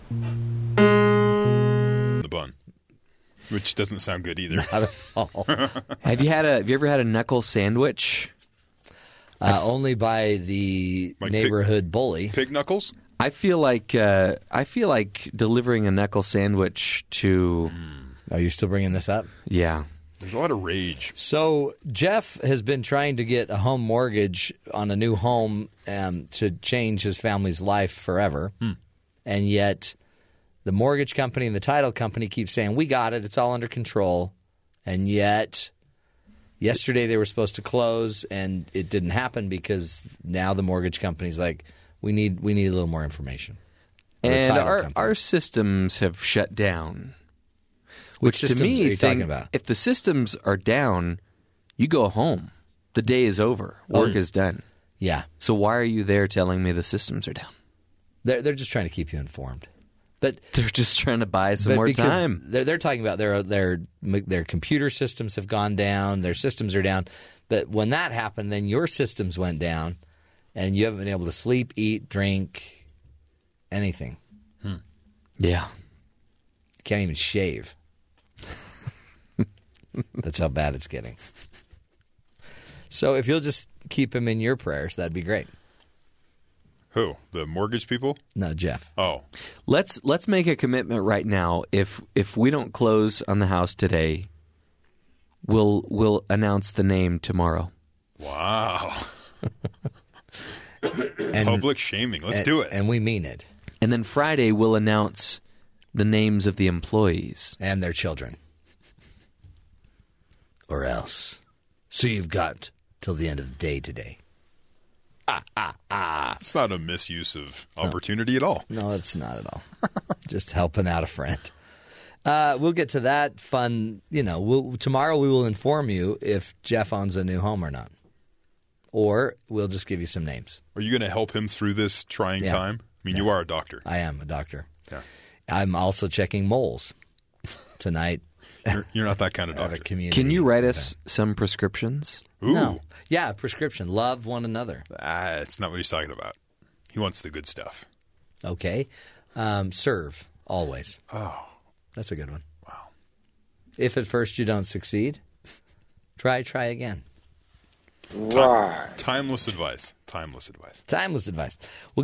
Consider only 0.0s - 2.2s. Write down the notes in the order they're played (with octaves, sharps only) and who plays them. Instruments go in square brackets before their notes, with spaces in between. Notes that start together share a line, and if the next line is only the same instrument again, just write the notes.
[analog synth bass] A#2
[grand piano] G#3
[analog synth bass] B2